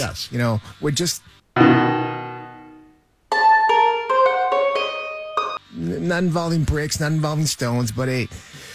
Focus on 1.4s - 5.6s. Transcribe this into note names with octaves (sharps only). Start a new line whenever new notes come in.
B2 D#3
A5
A#4
C5
F#5
C#5
D#5
D#6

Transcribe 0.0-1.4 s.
Yes. You know, we're just